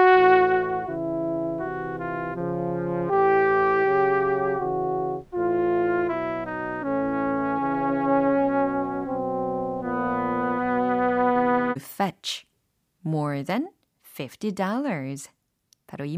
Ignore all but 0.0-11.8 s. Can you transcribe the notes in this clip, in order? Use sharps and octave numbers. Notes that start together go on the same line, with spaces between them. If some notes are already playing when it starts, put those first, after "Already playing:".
Already playing: F#4
A2 E3
C#3 E3 E4
C3 E3 F#4
F4
C#3 F3
A2 E3 G4
C#3 F#3
C#3 E3 F#4
A2 E3 F4
B2 F#3 E4
D#4
A2 E3 C#4
C#3 E3
B2 F#3
B2 F#3 C4
A#2 F3 B3
B2 F#3
C3 E3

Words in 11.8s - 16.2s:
fetch more than $50. 바로 이